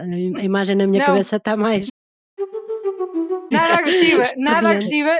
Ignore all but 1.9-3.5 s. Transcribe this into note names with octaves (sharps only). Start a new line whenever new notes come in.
G4
A4
A4
G4
F#4
E4
F#4